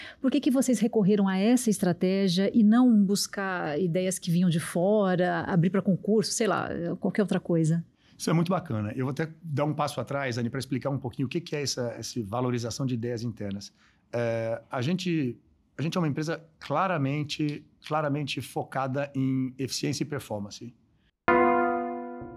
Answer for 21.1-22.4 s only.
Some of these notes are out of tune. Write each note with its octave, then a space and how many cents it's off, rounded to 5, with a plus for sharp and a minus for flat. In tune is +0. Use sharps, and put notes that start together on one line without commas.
B3 +0 F4 +0